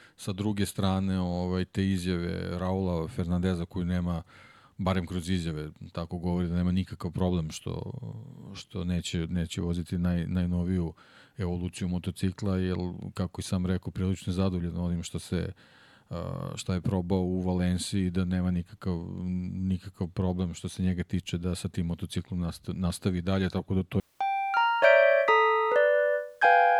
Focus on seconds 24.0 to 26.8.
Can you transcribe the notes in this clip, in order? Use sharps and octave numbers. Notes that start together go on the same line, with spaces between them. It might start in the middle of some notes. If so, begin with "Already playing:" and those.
G5
A#5 F6
C#5 D5 E5 G6 D7
A4 A#5 D#6 B6
B4 D5
B4 F5 G5 G#5 G6 G#6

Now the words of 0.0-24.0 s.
sa druge strane ovaj, te izjave Raula Fernandeza koju nema uh, barem kroz izjave, tako govori da nema nikakav problem što, što neće, neće voziti naj, najnoviju evoluciju motocikla, jer, kako i sam rekao, prilično zadovoljan onim što se šta je probao u Valenciji da nema nikakav, nikakav problem što se njega tiče da sa tim motociklom nastavi dalje, tako da to